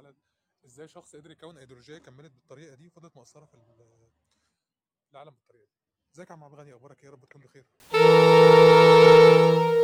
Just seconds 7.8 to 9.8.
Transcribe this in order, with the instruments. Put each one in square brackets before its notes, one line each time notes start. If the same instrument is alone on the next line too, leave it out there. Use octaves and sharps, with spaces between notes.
[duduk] E3 [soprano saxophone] A4 [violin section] A#4